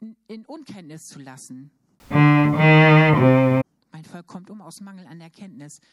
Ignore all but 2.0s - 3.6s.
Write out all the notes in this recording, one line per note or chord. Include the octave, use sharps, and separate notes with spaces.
D3
D#3
C3